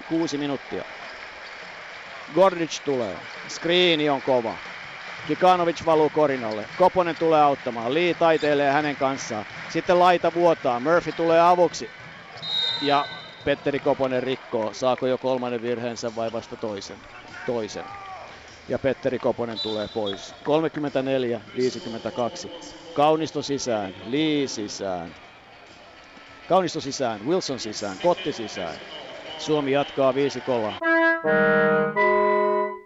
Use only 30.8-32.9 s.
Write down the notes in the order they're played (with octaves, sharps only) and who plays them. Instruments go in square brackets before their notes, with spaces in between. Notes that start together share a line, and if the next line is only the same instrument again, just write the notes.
[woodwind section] E4
D#3 G3 G#3
G#3 F#4 B5